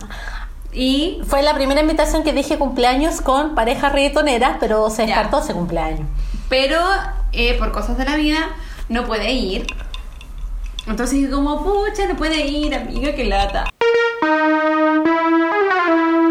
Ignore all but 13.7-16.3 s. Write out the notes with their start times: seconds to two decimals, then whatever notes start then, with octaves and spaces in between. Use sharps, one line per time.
13.81 A#4
13.94 A#4
14.22 D#4
15.05 E4
15.52 G#4
15.61 G4
15.70 F#4
15.79 F4
15.88 E4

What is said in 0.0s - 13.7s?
Y Fue la primera invitación que dije cumpleaños con pareja reggaetonera, pero se Ya. descartó ese cumpleaños. pero eh, por cosas de la vida no puede ir. Entonces dije como, pucha, no puede ir, amiga, que lata.